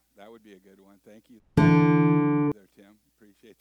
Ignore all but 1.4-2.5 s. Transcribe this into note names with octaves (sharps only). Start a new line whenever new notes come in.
D3 E3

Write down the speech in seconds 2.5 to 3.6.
there, Tim. Appreciate